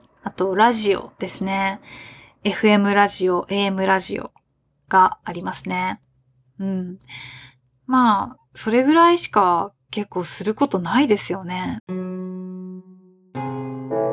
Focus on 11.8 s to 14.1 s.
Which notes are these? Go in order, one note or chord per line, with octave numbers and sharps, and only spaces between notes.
F#3
C3 G#4
A2 E3